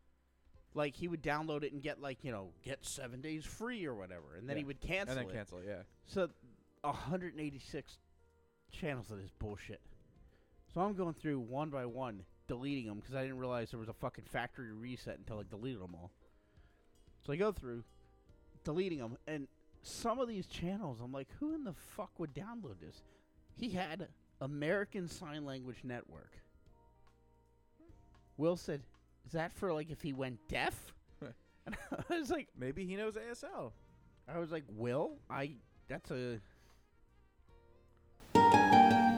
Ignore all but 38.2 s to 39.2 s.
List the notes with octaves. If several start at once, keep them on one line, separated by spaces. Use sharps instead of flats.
G2 A#4
G#5
A#3 G5
G5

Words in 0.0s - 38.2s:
Like he would download it and get like you know get seven days free or whatever, and then he would cancel and then it. cancel. Yeah. So 186 channels of this bullshit. So I'm going through one by one, deleting them because I didn't realize there was a fucking factory reset until I deleted them all. So I go through, deleting them, and some of these channels, I'm like, who in the fuck would download this? He had American Sign Language Network. Will said, "Is that for like if he went deaf?" and I was like, Maybe he knows ASL. I was like, Will, I that's a